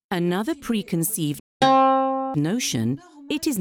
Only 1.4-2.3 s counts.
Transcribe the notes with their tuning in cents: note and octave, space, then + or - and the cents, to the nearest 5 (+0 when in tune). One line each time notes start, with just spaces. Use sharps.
C4 +30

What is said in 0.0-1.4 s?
Another preconceived